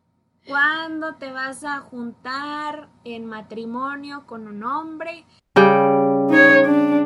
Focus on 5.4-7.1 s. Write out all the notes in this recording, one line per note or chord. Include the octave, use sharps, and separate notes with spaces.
C#3 G3 G5
D#4 C#5
D4